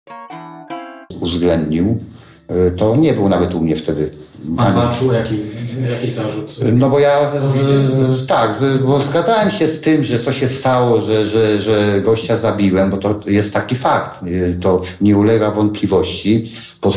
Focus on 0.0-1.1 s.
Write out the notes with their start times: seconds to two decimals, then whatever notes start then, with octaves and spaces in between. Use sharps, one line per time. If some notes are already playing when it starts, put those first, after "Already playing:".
0.07 A#3 C#5
0.30 E2 G#2 E3 D4 F#5
0.70 C4 C#4 E4 C5 F5